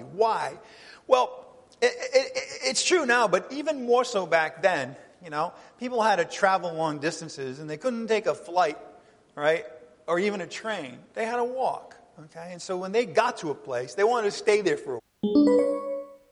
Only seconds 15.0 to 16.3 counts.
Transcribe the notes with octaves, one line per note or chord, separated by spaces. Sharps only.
G#3
D4
B4
C#5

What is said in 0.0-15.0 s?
Why? Well, it, it, it's true now, but even more so back then, you know, people had to travel long distances and they couldn't take a flight, right? Or even a train. They had to walk, okay? And so when they got to a place, they wanted to stay there for a